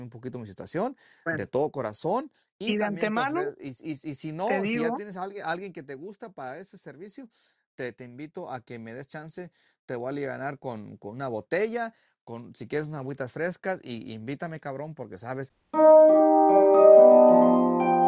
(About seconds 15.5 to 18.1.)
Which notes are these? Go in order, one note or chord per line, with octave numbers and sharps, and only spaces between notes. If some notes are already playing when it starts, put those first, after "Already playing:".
D#4
G4
G3
D#5
B3
A5
F3
C6
G5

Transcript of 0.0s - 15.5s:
un poquito mi situación Bueno, de todo corazón. Y, y de antemano ofre- y, y- y si no, si ya tienes a alguien, alguien que te gusta para ese servicio, te, te invito a que me des chance, te voy a alivianar con, con una botella, con si quieres unas agüitas frescas y invítame, cabrón, porque sabes